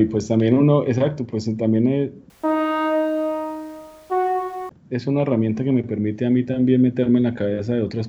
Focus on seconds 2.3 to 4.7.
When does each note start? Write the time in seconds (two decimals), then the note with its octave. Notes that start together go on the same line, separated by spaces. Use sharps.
2.44 D#4
4.11 F#4